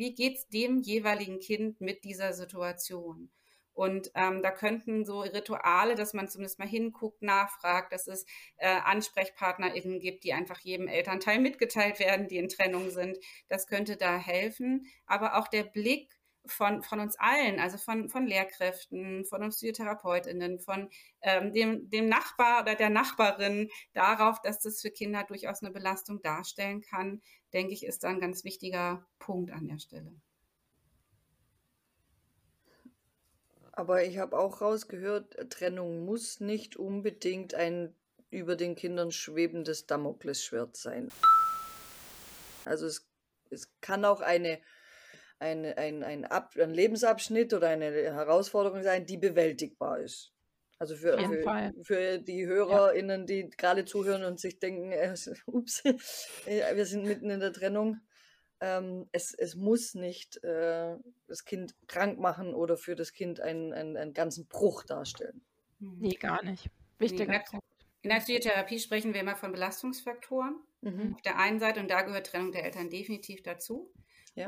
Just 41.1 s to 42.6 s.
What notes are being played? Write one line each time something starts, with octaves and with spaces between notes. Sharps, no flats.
E6